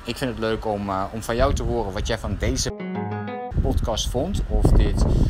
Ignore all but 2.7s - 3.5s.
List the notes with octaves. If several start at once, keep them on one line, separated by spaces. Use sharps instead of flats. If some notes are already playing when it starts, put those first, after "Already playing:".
Already playing: G#3
F#3
G#2
G#3
B3